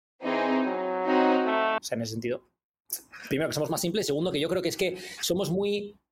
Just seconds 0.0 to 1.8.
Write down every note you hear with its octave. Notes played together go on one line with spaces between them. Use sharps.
E3 C4 D#4 G#4
F#3
C4 D#4 F#4
A3